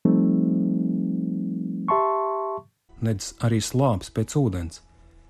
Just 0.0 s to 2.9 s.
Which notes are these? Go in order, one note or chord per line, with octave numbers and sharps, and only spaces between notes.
F3 G3 A3 C4 D#4
G4 E5 A5 C6 C#6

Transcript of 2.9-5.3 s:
nedz arī slāpes pēc ūdens,